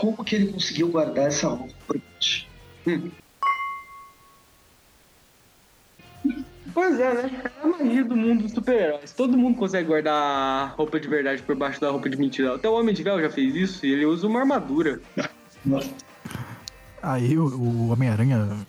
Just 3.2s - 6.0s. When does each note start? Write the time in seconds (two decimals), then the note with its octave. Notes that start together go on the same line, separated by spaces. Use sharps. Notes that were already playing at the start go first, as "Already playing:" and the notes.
3.43 C#6 C7